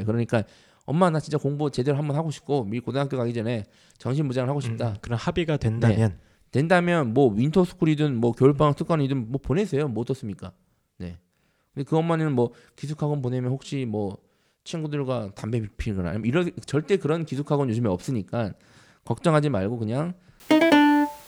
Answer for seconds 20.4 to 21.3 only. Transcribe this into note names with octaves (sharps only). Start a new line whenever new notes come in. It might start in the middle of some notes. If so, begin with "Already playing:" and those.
D#4
E4
D4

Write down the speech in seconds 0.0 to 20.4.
그러니까 엄마 나 진짜 공부 제대로 한번 하고 싶고 미리 고등학교 가기 전에 정신 무장을 하고 싶다. 음, 그런 합의가 된다면 된다면 뭐 winter school이든 뭐 겨울 방학 특강이든 뭐 보내세요. 뭐 어떻습니까? 네. 근데 그 엄마는 뭐 기숙학원 보내면 혹시 뭐 친구들과 담배 피우거나 아니면 이런 절대 그런 기숙학원 요즘에 없으니까 걱정하지 말고 그냥